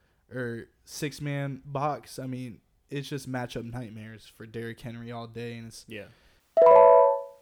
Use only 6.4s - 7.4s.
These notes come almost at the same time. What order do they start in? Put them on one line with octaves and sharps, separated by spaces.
E5 B4 B5 C#5 A5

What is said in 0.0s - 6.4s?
or six man box. I mean, it's just matchup nightmares for Derrick Henry all day, and it's Yeah.